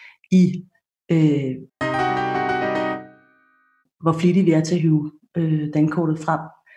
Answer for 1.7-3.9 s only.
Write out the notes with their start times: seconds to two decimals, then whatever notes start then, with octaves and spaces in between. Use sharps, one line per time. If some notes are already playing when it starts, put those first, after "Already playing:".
1.81 C3 D#4 D#5
1.94 G5
1.99 F#4 F#5
2.09 G3
2.17 G4 G5
2.35 C3 F#4 F#5
2.49 F#4 F#5
2.61 G3 D#4 D#5
2.75 D#4 D#5